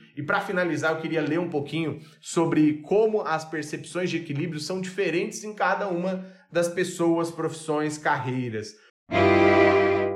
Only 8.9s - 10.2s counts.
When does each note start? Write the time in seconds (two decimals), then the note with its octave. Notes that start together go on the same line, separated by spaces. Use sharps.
9.11 G2 E4 F4 G4 B4 D#5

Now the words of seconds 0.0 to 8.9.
E para finalizar, eu queria ler um pouquinho sobre como as percepções de equilíbrio são diferentes em cada uma das pessoas, profissões, carreiras.